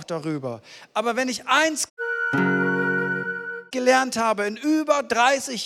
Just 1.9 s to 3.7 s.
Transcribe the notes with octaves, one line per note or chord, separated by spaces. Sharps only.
A#4 F#6
C#3 F#3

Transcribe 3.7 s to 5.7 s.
gelernt habe in über 30